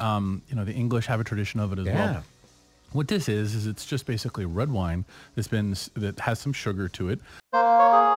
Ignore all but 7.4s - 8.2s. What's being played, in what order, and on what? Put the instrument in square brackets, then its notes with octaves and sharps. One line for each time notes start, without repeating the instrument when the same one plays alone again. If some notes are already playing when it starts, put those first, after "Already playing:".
[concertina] A#3 C5
C#5
G#4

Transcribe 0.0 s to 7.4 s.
um, you know, the English have a tradition of it as Yeah. well. What this is is it's just basically red wine that's been that has some sugar to it,